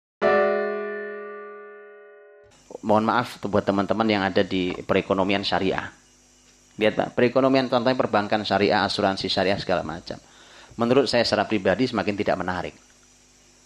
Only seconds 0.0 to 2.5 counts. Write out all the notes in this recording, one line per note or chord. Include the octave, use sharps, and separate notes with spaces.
G#3 F#4 D5 E5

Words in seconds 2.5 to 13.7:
mohon maaf buat teman-teman yang ada di perekonomian syariah. Lihat Pak, perekonomian contohnya perbankan syariah, asuransi syariah segala macam. Menurut saya secara pribadi semakin tidak menarik.